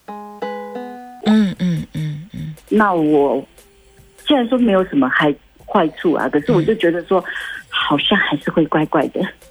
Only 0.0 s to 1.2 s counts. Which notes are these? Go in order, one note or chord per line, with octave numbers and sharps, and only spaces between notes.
G#3
G#3 B4
B3